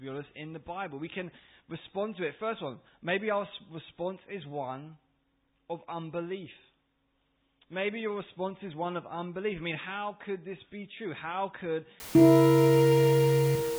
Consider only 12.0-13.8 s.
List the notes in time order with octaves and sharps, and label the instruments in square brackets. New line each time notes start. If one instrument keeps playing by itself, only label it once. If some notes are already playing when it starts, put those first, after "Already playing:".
[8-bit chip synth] C#3 [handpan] E4 [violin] A#4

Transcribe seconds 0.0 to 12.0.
be honest, in the Bible. We can respond to it. First one, maybe our response is one of unbelief. Maybe your response is one of unbelief. I mean, how could this be true? How could